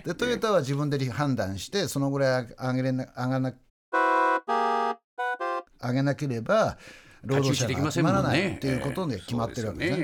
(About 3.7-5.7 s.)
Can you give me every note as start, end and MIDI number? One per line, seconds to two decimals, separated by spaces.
3.93 4.36 64
3.93 4.36 66
3.93 4.36 71
3.93 4.36 72
4.48 4.91 58
4.48 4.91 67
4.48 4.91 68
5.19 5.34 71
5.19 5.34 78
5.40 5.59 65
5.40 5.59 67
5.40 5.59 72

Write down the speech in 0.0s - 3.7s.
でトヨタは自分で判断して、そのぐらい上げれな上がな